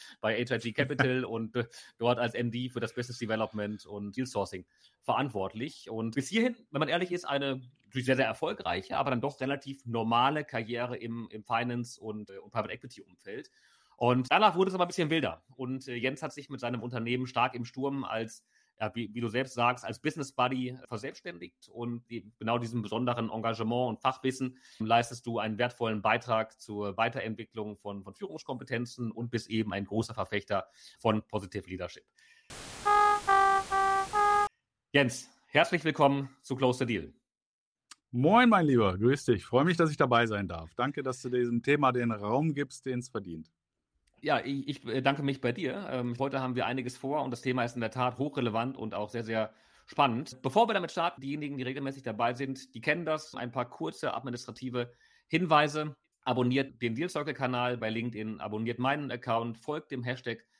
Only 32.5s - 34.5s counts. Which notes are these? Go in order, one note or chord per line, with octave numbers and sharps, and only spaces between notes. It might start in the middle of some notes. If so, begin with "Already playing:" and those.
G#4
G4
G4
G#4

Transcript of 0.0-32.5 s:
bei HIG Capital und äh, dort als MD für das Business Development und Deal Sourcing verantwortlich. Und bis hierhin, wenn man ehrlich ist, eine sehr, sehr erfolgreiche, aber dann doch relativ normale Karriere im, im Finance- und, äh, und Private Equity-Umfeld. Und danach wurde es aber ein bisschen wilder. Und äh, Jens hat sich mit seinem Unternehmen stark im Sturm als ja, wie, wie, du selbst sagst, als Business Buddy verselbstständigt und die, genau diesem besonderen Engagement und Fachwissen leistest du einen wertvollen Beitrag zur Weiterentwicklung von, von Führungskompetenzen und bist eben ein großer Verfechter von Positive Leadership.